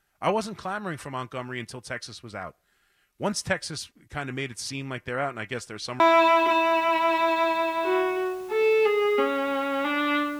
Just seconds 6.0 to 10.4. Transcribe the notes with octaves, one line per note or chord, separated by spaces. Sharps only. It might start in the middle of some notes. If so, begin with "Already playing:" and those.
Already playing: E4
E4
F#4
A4
G#4
C#4
D4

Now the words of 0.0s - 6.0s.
I wasn't clamoring for Montgomery until Texas was out. Once Texas kind of made it seem like they're out, and I guess there's some